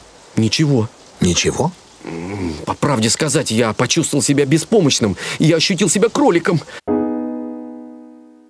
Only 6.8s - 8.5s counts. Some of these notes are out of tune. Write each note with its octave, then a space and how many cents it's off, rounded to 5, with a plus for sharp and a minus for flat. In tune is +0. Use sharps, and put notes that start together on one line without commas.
B3 +0 D#4 +0 G#4 +0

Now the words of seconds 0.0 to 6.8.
Ничего. Ничего? По правде сказать, я почувствовал себя беспомощным. Я ощутил себя кроликом,